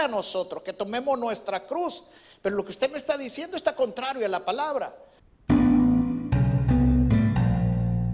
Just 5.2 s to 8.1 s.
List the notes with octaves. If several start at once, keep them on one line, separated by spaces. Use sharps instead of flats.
A1 B3 D4
B1 C#3
C2 B3
A2 C3 F#3 G3
A#1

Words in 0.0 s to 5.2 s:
a nosotros, que tomemos nuestra cruz. Pero lo que usted me está diciendo está contrario a la palabra.